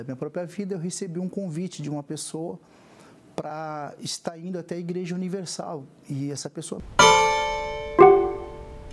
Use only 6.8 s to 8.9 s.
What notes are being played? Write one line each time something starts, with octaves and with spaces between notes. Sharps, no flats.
A4 C5 D5 B5 F6
F4 G4 F#5